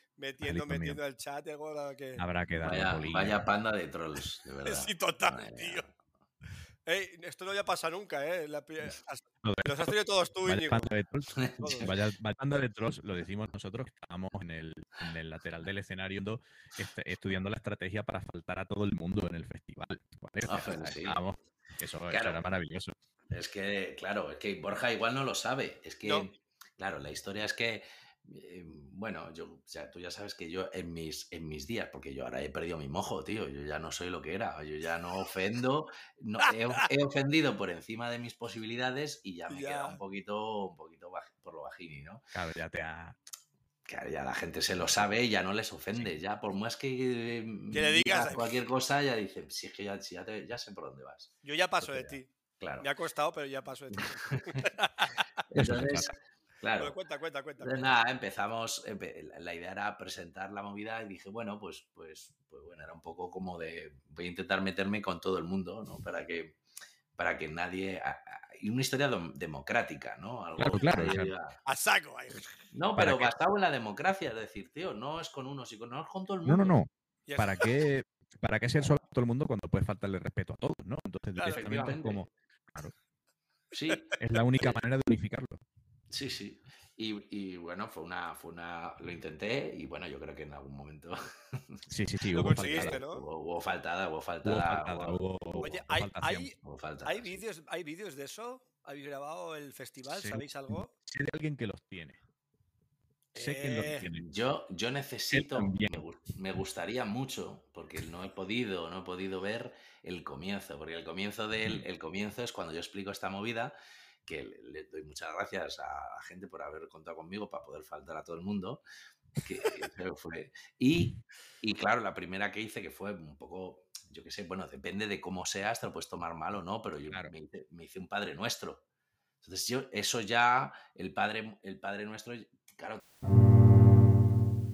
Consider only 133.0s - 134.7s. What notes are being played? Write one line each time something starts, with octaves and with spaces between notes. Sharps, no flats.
G2 A#2